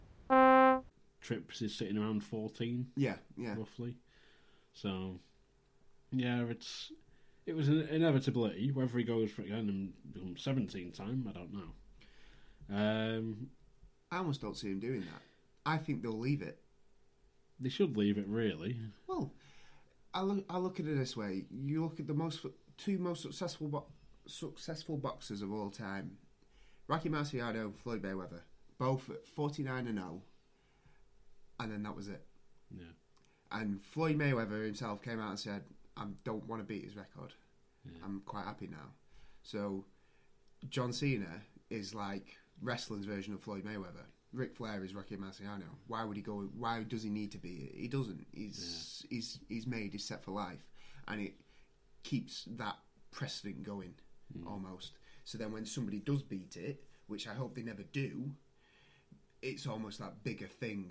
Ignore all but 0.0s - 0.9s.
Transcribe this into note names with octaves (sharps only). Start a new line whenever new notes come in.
C4